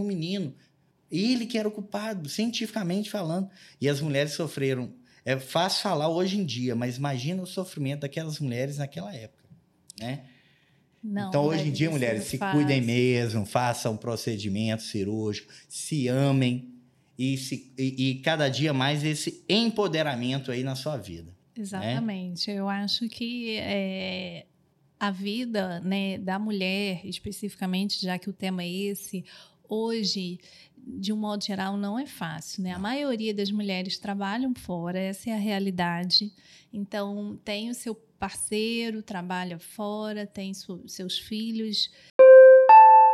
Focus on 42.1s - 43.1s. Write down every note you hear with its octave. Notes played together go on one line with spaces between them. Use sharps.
C5
A5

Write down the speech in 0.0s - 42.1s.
menino. Ele que era o culpado, cientificamente falando. E as mulheres sofreram. É fácil falar hoje em dia, mas imagina o sofrimento daquelas mulheres naquela época. Né? Não, então, hoje em dia, ser mulheres, se fácil. cuidem mesmo, façam um procedimento cirúrgico, se amem e, se, e, e cada dia mais esse empoderamento aí na sua vida. Exatamente. Eu acho que é, a vida né, da mulher, especificamente, já que o tema é esse, hoje, de um modo geral, não é fácil. Né? A maioria das mulheres trabalham fora, essa é a realidade. Então, tem o seu parceiro, trabalha fora, tem seus filhos.